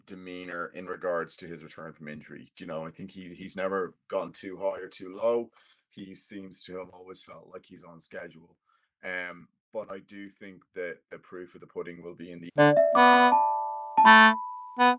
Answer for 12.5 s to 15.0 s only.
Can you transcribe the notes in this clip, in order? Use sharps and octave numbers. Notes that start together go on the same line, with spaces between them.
D3 D5
E5
B3 D6
B5
A5
A5
A3 B5
B3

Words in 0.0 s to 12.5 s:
demeanor in regards to his return from injury. You know, I think he he's never gone too high or too low he seems to have always felt like he's on schedule. Um, but I do think that the proof of the pudding will be in the